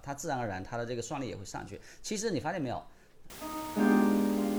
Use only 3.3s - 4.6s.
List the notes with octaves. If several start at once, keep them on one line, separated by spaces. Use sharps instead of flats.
D#4
G#3 B3 D4 D#4 F4 G4
F4